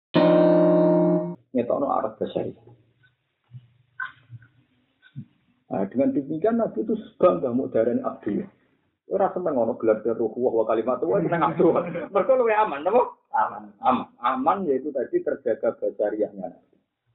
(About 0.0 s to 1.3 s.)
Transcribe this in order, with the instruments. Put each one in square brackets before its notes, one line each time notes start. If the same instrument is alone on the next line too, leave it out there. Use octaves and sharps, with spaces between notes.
[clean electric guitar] F3 D4 D#4